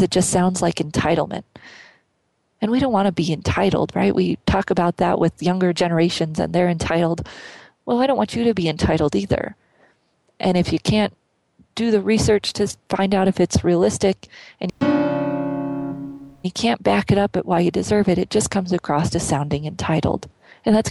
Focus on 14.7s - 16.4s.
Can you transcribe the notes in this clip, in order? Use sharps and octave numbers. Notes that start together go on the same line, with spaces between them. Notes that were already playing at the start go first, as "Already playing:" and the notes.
C#3 F3 C#4 D4